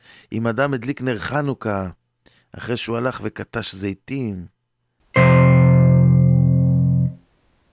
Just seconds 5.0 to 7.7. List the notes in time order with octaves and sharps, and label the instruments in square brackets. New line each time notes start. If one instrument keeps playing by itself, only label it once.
[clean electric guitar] F2 C3 C5